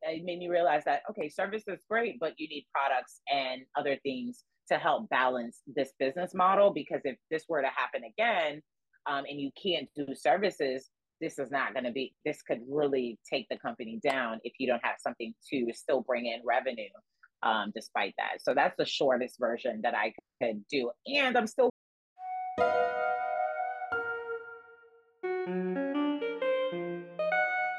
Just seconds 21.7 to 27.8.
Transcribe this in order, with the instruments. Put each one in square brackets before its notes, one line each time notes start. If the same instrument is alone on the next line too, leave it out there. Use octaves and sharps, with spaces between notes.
[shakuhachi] F#5
[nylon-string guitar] B4 [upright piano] D#5 F5 [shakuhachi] F#5
[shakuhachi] A#4 [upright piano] F6
[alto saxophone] F#4
F#3
C#4
D4
A#4
C5
F3
D#5
F#5